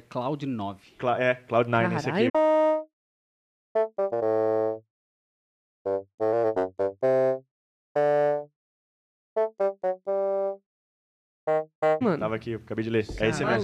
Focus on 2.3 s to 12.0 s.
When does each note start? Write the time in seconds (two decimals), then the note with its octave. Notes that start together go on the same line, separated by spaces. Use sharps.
2.34 D#4
3.75 A3
3.98 G3
4.12 A#2
4.22 A2
5.85 G2
6.20 A2
6.32 A#2
6.44 A2
6.56 F#2
6.79 G2
7.03 C3
7.96 D3
9.36 A3
9.60 G3
9.83 F#3
10.07 G3
11.47 D#3
11.82 D#3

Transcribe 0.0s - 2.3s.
Cloud 9. Cla- É, Cloud9, esse Caralho, aqui.